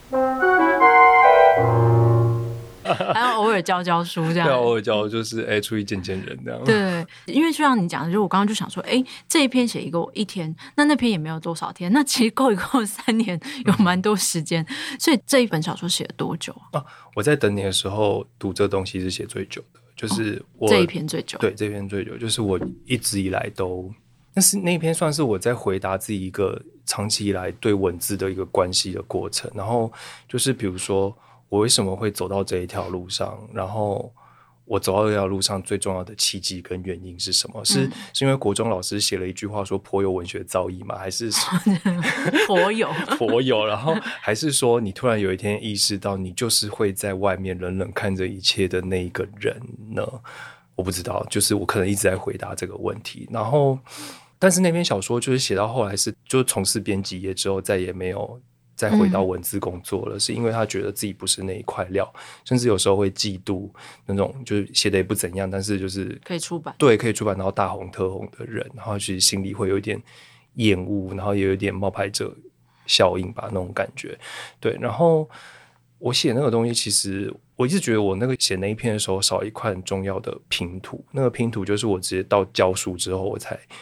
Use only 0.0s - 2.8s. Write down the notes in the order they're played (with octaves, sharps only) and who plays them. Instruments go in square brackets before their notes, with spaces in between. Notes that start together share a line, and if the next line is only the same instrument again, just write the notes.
[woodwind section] C4
F#4 F#5
C#4 E4
A#4 F#5 C6
A#4 B4 D5 E5 F#5 G5
F#2 A#2